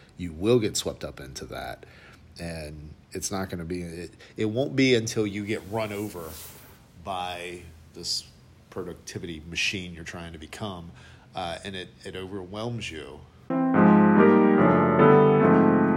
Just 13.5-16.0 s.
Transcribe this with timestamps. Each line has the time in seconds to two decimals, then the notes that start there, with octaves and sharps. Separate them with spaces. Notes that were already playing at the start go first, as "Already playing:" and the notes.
Already playing: E3 C4
13.74 G#2 F3 G#3
14.15 G3 A#3 D#4 G4 A#4
14.58 F#2 C#3 F3 A3 D4
14.99 D3 G3 B3 E4 A4
15.40 G#2 F3 A3 C4